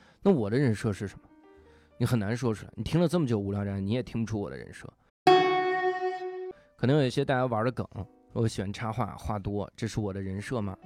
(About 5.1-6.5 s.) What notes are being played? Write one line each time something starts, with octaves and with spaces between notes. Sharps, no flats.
F#4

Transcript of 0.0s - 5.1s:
那我的人设是什么？你很难说出来。你听了这么久无聊斋，你也听不出我的人设。